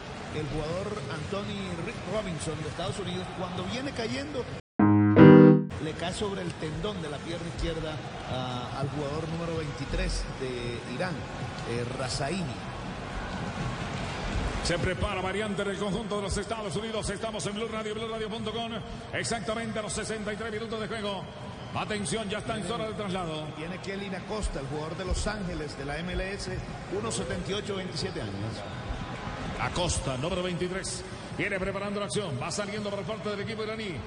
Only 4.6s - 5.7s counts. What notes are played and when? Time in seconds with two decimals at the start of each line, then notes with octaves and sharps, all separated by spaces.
4.79 G#2
5.16 D#3 G3 B3